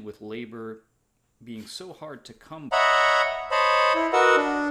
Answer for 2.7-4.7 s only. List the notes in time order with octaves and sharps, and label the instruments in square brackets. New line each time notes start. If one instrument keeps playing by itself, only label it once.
[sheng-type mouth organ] C#5 D#5 E5 F#5 A#5 B5
C5 C#5 D#5 A5 B5
E4
F#4 A#4 B4 D#5 F#5 E6
D4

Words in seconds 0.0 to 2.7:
with labor being so hard to come